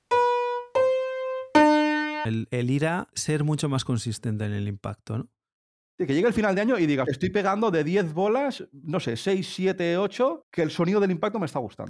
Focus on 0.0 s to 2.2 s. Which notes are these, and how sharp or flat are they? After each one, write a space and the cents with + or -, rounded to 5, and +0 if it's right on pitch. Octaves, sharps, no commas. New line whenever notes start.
B4 -30
C5 -15
D4 +45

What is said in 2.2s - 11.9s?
El, el ir a ser mucho más consistente en el impacto, ¿no? De que llegue el final de año y digas, estoy pegando de 10 bolas, no sé, 6, 7, 8, que el sonido del impacto me está gustando.